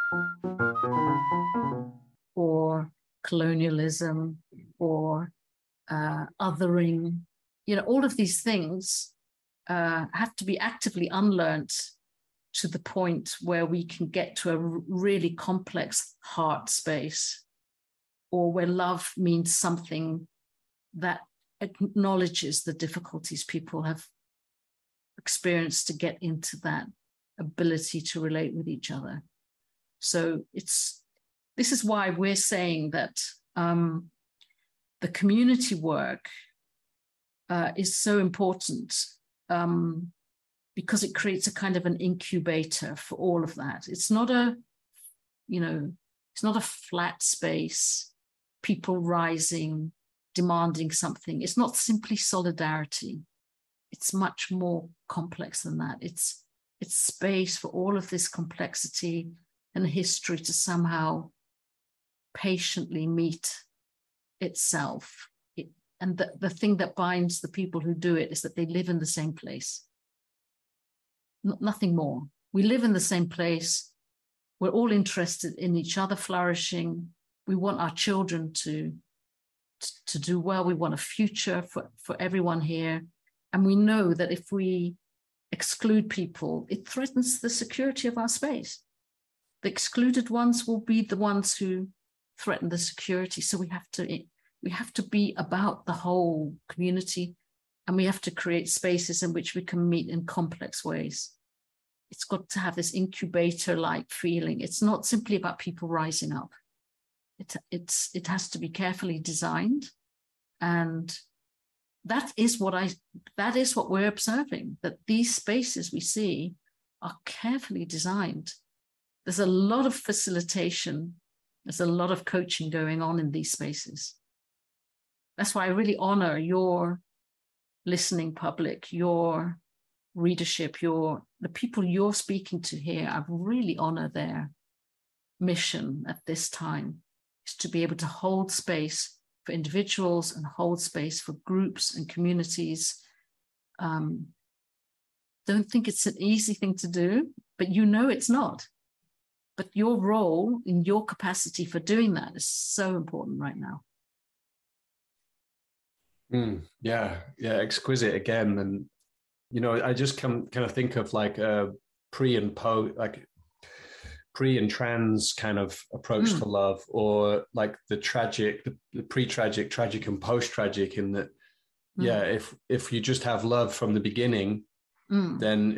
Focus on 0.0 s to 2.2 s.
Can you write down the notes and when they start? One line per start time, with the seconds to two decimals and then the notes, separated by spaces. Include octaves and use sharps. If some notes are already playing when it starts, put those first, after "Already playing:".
Already playing: F6
0.12 F3
0.44 F#3
0.59 A#2 F6
0.74 D#6
0.83 B2
0.92 D#3 B5
1.07 C#3
1.31 F3
1.54 A#3
1.63 C#3
1.71 B2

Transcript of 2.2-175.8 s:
or colonialism or uh, othering you know all of these things uh, have to be actively unlearned to the point where we can get to a really complex heart space or where love means something that acknowledges the difficulties people have experienced to get into that ability to relate with each other. So it's this is why we're saying that um, the community work uh, is so important um, because it creates a kind of an incubator for all of that. It's not a, you know, it's not a flat space, people rising, demanding something. It's not simply solidarity. It's much more complex than that. It's it's space for all of this complexity and history to somehow patiently meet itself. It, and the, the thing that binds the people who do it is that they live in the same place nothing more. We live in the same place. We're all interested in each other flourishing. We want our children to, to do well. We want a future for, for everyone here. And we know that if we exclude people, it threatens the security of our space. The excluded ones will be the ones who threaten the security. So we have to we have to be about the whole community and we have to create spaces in which we can meet in complex ways. It's got to have this incubator like feeling. It's not simply about people rising up. It, it's, it has to be carefully designed. And that is what I, that is what we're observing, that these spaces we see are carefully designed. There's a lot of facilitation. There's a lot of coaching going on in these spaces. That's why I really honor your listening public, your readership, your the people you're speaking to here, I really honor their mission at this time is to be able to hold space for individuals and hold space for groups and communities. Um, don't think it's an easy thing to do, but you know it's not. But your role in your capacity for doing that is so important right now. Mm, yeah, yeah, exquisite again. And, you know, I just can kind of think of like a pre and post, like pre and trans kind of approach mm. to love, or like the tragic, the, the pre tragic, tragic, and post tragic, in that, mm. yeah, if if you just have love from the beginning, mm. then